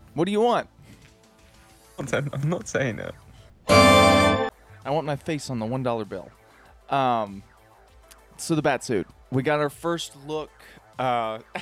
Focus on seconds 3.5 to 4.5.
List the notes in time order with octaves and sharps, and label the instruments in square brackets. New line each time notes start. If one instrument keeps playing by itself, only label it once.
[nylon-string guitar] E2 G2 [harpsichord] D3 [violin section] A3 C4 A6 [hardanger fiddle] C6 D6